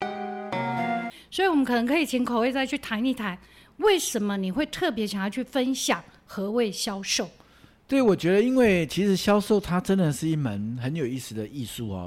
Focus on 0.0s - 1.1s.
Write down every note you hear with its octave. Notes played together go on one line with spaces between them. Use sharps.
G#3 G4 F#5
C3 F#3 A#3
F3 B3 F5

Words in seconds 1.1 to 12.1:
所以我们可能可以请口味再去谈一谈，为什么你会特别想要去分享何谓销售？对，我觉得，因为其实销售它真的是一门很有意思的艺术啊。